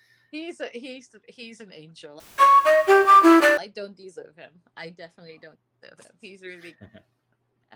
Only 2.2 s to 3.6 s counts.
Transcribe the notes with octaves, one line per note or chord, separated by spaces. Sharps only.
C#6
D#5
G4
D6
E4
D5